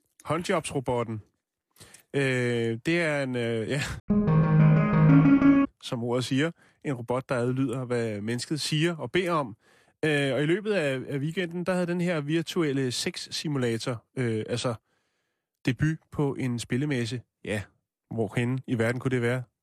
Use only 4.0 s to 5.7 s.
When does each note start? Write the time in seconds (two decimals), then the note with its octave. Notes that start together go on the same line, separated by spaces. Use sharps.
4.10 G#3
4.27 D#3
4.43 D#3
4.60 G#3
4.76 G#3
4.93 D#3
5.09 C#4
5.25 C#4
5.41 C#4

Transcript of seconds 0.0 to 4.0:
Håndjobsrobotten. Øh, det er en, øh, ja,